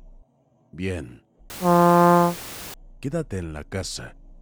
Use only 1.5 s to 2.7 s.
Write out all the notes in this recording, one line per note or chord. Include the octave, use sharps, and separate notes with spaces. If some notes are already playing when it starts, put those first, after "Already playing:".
F3